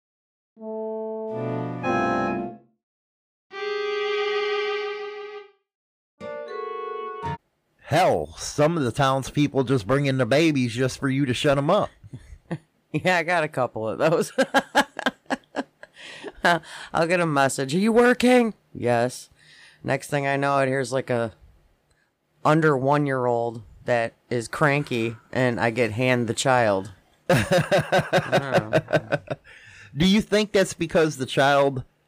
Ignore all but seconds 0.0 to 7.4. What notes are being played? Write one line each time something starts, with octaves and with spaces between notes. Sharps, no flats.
A3
B2 F3 D4
C2 G2 A3 B3 C4 F4 G#5
G4 G#4
A#3 D4 C5 D5
F#4 G#4 A4 B4
F2 D3 F4 A#5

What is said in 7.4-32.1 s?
Hell, some of the townspeople just bring in the babies just for you to shut them up. Yeah, I got a couple of those. I'll get a message. Are you working? Yes. Next thing I know, it here's like a under one year old that is cranky, and I get hand the child. Do you think that's because the child